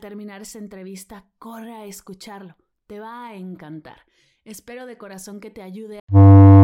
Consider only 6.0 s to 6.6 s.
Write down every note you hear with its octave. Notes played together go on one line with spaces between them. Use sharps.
G2